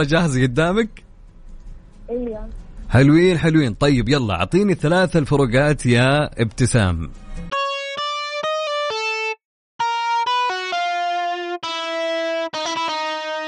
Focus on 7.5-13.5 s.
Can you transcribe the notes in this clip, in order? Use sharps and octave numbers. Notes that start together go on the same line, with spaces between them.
C#5
D5
D#5
D5
A4
A#4
B4
F#4
F4
E4
D#4
E4
E4
D#4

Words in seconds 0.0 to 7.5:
جاهزة قدامك؟ إيوه. حلوين حلوين. طيب يلا أعطيني ثلاث الفروقات يا ابتسام.